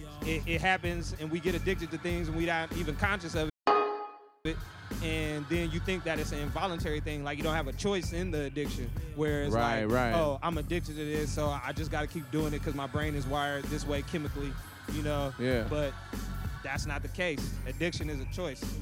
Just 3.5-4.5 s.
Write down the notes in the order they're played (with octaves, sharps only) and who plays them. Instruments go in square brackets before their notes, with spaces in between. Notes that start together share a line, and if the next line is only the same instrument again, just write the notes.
[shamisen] G#4